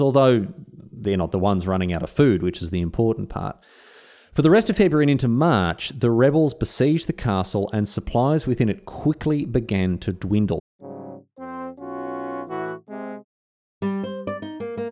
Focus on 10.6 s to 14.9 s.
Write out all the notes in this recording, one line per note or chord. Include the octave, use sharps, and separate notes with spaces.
G#2 C#3 F#3 G3
F2 C4 C5
B1 C#4 F4 F#4
A2 E3 F#4
C3 G#3
G3
C5
D5
D#4
A#3
A#3